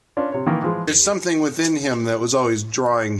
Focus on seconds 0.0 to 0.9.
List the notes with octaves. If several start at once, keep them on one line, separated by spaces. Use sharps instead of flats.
C#4 D4 F4
C3 C#5
D#3 E3 A#3
E3 F3 G#3